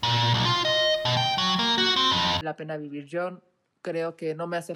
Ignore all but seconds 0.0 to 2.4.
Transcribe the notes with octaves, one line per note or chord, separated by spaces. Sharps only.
A#2
B1
F4
D#5
B2
G5
F#3
A#3
F#4
C4
F2